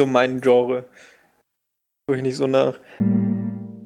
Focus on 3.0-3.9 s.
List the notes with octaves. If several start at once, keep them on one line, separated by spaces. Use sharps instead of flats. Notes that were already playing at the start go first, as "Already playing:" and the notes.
Already playing: A2 G3 A#3